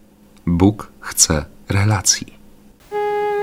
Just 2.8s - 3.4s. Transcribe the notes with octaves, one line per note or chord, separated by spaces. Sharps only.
G#4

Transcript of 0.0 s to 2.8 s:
Bóg chce relacji.